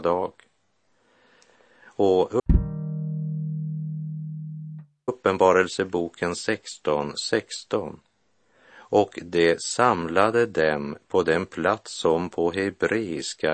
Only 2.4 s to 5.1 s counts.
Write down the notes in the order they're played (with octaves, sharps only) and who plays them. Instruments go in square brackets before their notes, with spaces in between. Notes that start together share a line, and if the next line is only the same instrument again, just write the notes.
[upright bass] D#3 G3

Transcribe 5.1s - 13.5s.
Uppenbarelseboken 16, 16. Och det samlade dem på den plats som på hebreiska